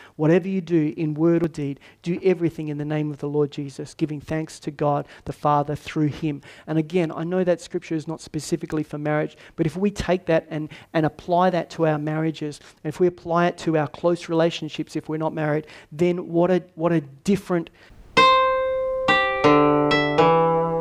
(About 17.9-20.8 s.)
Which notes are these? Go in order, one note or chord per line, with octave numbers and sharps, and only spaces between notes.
C5
G4
D3
E5
E3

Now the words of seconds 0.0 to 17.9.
Whatever you do in word or deed, do everything in the name of the Lord Jesus, giving thanks to God the Father through him. And again, I know that scripture is not specifically for marriage, but if we take that and, and apply that to our marriages, and if we apply it to our close relationships if we're not married, then what a, what a different